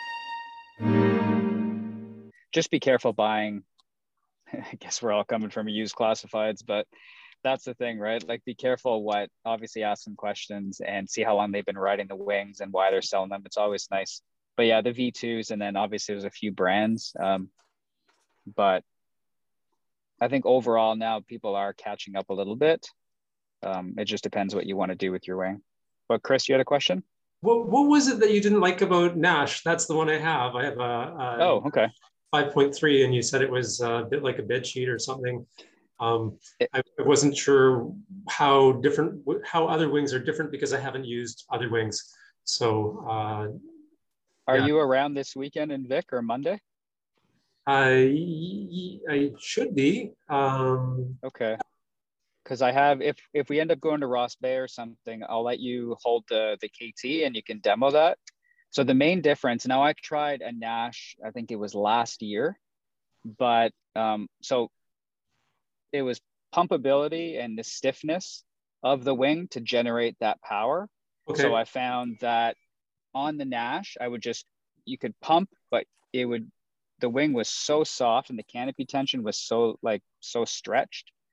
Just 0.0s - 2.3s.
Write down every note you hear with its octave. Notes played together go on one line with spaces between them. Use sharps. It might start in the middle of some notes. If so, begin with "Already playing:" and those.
Already playing: A#5
A2 G3 A#3 D#4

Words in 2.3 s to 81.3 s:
just be careful buying. I guess we're all coming from used classifieds, but that's the thing, right? Like be careful what obviously ask some questions and see how long they've been riding the wings and why they're selling them. It's always nice. But yeah, the V2s and then obviously there's a few brands. Um, but I think overall now people are catching up a little bit. Um, it just depends what you want to do with your wing. But Chris, you had a question? What, what was it that you didn't like about Naish? That's the one I have. I have a, a oh okay 5.3, and you said it was a bit like a bed sheet or something. Um, I, I wasn't sure how different how other wings are different because I haven't used other wings. So uh, are yeah. you around this weekend in Vic or Monday? I I should be. Um, okay because I have if if we end up going to Ross Bay or something, I'll let you hold the the KT and you can demo that. So the main difference now I tried a Naish, I think it was last year, but um, so it was pumpability and the stiffness of the wing to generate that power. Okay. So I found that on the Naish, I would just you could pump, but it would the wing was so soft and the canopy tension was so like so stretched